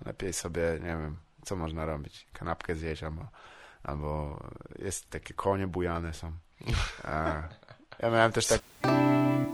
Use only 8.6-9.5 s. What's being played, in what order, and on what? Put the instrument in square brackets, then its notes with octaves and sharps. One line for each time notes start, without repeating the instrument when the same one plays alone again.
[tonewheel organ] C3 [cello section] D4 E4 [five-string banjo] G4 E5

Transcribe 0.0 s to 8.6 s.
Lepiej sobie, nie wiem, co można robić. Kanapkę zjeść albo, albo jest takie konie bujane są. E, ja miałem też takie...